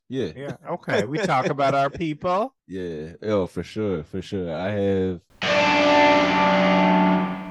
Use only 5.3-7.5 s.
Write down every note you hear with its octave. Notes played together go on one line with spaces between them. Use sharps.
F#2 D4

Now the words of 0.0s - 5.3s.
Yeah. Yeah. Okay. We talk about our people. Yeah. Oh, for sure. For sure. I have.